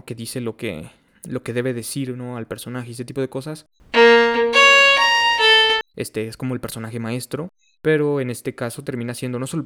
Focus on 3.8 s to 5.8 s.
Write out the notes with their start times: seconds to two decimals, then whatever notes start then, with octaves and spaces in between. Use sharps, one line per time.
3.93 A#3
4.53 C#5
4.98 A#5
5.40 A4